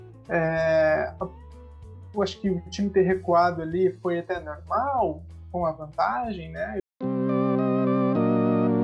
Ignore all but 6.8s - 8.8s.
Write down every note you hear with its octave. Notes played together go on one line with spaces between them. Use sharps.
C3 G3 C4
D5
D#5
D5
A#2 F#3 A#3 D4 D#5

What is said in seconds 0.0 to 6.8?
É, eu acho que o time ter recuado ali foi até normal, com a vantagem, né?